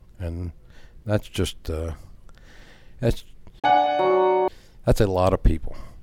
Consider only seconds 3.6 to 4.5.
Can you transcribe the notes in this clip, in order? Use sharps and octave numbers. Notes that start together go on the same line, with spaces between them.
D4 F#5 G#5
F#3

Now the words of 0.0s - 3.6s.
and that's just uh, that's